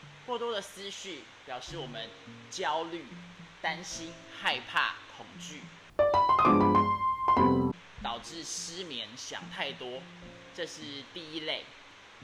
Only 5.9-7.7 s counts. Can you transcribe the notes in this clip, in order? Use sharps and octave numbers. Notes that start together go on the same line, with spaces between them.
D5
B5
C6
D#6
G2 F3 G#3 B3 D6
B5
C6
C6
F2 C3 G3 B3 B5